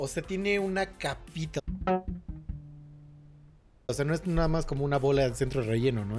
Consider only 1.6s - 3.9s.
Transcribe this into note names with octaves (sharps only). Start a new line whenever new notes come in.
F#3
F3
F#3
F3
D#3
D3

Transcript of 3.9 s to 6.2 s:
O sea, no es nada más como una bola de centro de relleno, ¿no?